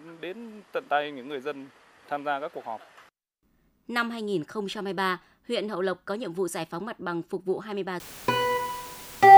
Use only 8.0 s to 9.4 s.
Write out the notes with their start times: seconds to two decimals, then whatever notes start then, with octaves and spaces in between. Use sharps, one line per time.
8.28 B4
9.22 G4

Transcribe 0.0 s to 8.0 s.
đến tận tay những người dân tham gia các cuộc họp. Năm 2023, huyện Hậu Lộc có nhiệm vụ giải phóng mặt bằng phục vụ 23